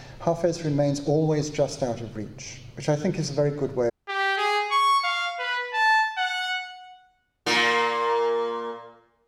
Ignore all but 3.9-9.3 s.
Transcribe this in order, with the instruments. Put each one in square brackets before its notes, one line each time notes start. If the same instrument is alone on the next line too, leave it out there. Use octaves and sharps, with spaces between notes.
[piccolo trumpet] G4
G#4
C#6
F5
B4
A5
F#5
[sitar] A#2 A#3